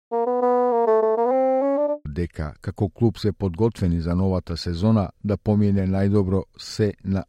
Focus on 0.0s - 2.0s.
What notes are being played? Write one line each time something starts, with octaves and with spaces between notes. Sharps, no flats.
A#3
B3
B3
A#3
A3
A3
A#3
B3
C4
C#4
D4
D4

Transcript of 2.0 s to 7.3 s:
дека како клуб се подготвени за новата сезона да помине најдобро се на